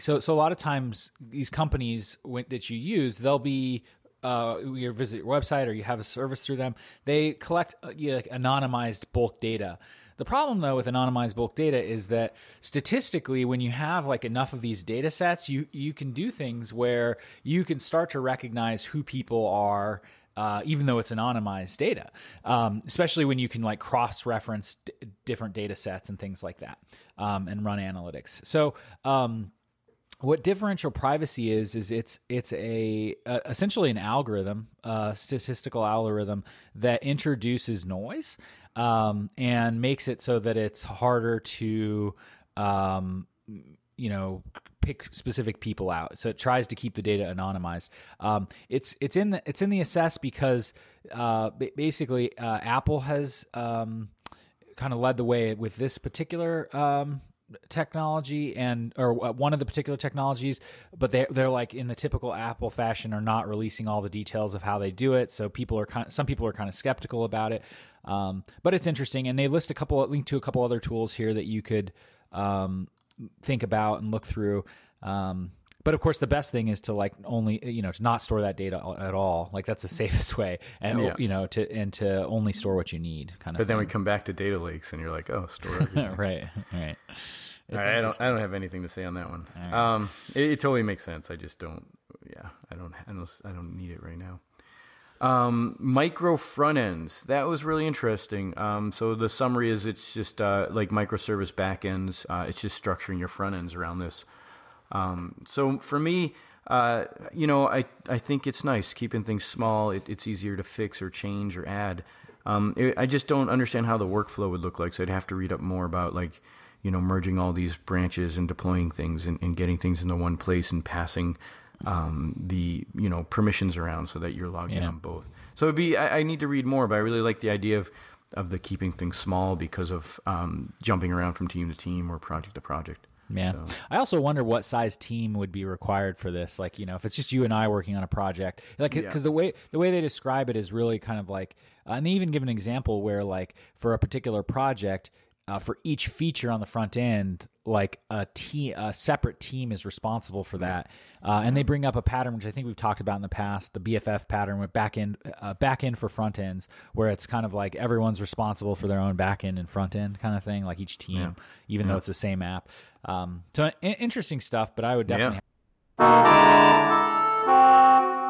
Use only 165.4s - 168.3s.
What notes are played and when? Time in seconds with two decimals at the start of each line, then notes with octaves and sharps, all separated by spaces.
165.99 B2 D#3 A#3 D#4 F#4 A4
166.25 D3 G#3 E4 A5 A#5 D6
166.90 A4
167.47 C4 F#4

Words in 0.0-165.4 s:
so so a lot of times these companies when, that you use they'll be uh, you visit your website or you have a service through them, they collect uh, you know, like anonymized bulk data. The problem though with anonymized bulk data is that statistically, when you have like enough of these data sets, you you can do things where you can start to recognize who people are. Uh, even though it's anonymized data, um, especially when you can like cross-reference d- different data sets and things like that, um, and run analytics. So, um, what differential privacy is is it's it's a uh, essentially an algorithm, statistical algorithm that introduces noise um, and makes it so that it's harder to um, you know pick specific people out. So it tries to keep the data anonymized. Um, it's it's in the it's in the assess because uh, basically uh, Apple has um, kind of led the way with this particular um, technology and or uh, one of the particular technologies but they they're like in the typical Apple fashion are not releasing all the details of how they do it. So people are kind of, some people are kind of skeptical about it. Um, but it's interesting. And they list a couple link to a couple other tools here that you could um, think about and look through. Um, but of course the best thing is to like only you know to not store that data at all like that's the safest way and Yeah. you know to and to only store what you need kind of but then we come back to data lakes, and you're like, oh, store. everything. right right I don't. I don't have anything to say on that one. Um, it, it totally makes sense. I just don't. Yeah, I don't. I don't. I don't need it right now. Um, micro front ends. That was really interesting. Um, so the summary is it's just uh, like microservice backends. Uh, it's just structuring your front ends around this. Um, so for me, uh, you know, I I think it's nice keeping things small. It, it's easier to fix or change or add. Um, it, I just don't understand how the workflow would look like. So I'd have to read up more about like, you know, merging all these branches and deploying things and, and getting things into one place and passing um, the you know permissions around so that you're logged in on both. So it'd be I, I need to read more, but I really like the idea of of the keeping things small because of um, jumping around from team to team or project to project. Yeah. So- I also wonder what size team would be required for this. Like, you know, if it's just you and I working on a project, like, Yeah. because the way the way they describe it is really kind of like, uh, and they even give an example where, like, for a particular project, uh, for each feature on the front end, like a team, a separate team is responsible for that. Uh, and they bring up a pattern which I think we've talked about in the past, the BFF pattern with back end, uh, back end for front ends, where it's kind of like everyone's responsible for their own back end and front end kind of thing, like each team, Yeah. even though it's the same app. Um, so in- interesting stuff, but I would definitely Yeah.